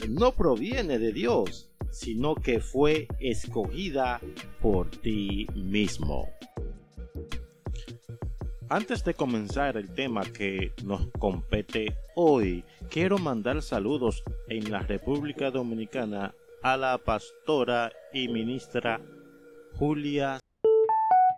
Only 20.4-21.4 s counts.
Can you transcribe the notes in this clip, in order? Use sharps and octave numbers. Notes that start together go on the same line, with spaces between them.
A4
A5
F#5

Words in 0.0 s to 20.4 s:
no proviene de Dios, sino que fue escogida por ti mismo. Antes de comenzar el tema que nos compete hoy, quiero mandar saludos en la República Dominicana a la pastora y ministra Julia